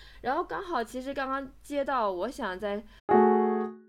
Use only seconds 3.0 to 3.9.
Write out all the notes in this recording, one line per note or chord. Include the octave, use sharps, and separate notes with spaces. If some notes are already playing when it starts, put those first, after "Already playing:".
A3 F#4 G#4